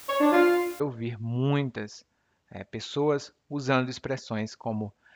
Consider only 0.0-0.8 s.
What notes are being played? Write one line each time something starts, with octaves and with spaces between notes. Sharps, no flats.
C#5
D4
F4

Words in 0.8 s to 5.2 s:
ouvir muitas é, pessoas usando expressões como